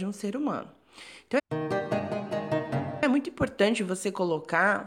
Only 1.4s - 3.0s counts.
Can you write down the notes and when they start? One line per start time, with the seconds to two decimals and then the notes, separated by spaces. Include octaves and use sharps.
1.51 D#3
1.70 G3 G4
1.91 G2 G#3 G#4
2.12 G#3 G#4
2.31 D#3 G#3 G#4
2.51 D#3 D#4
2.72 G2 C#3 C#4